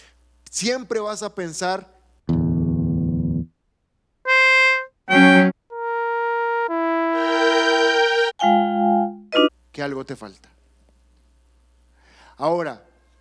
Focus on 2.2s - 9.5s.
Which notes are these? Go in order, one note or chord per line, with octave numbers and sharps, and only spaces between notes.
D1 E2
C5
F#3 C#4 G5
A#4
E4
A#4 G5 G6
G#3 F4 F5 G5 G#5
D4 D#4 F4 F#4 B4 D#5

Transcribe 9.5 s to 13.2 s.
que algo te falta. Ahora,